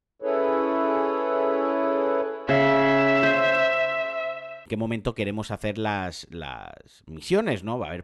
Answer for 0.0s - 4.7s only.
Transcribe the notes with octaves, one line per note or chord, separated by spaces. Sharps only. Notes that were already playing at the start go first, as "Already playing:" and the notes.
C#4 E4 G#4 A4 B4 C#5
C#3 E5
C5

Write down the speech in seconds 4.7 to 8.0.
qué momento queremos hacer las, las misiones, ¿no? Va a haber